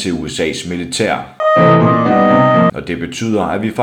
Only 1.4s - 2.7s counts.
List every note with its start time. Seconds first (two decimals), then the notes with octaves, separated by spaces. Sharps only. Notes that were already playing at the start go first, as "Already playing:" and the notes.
Already playing: D#5
1.56 C3 E3 A3 C4
1.80 A#2 D#5
1.92 D5
2.04 G3 B3 D#4 D#5
2.29 C3
2.54 F3 A#3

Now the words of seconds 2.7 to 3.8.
og det betyder, at vi får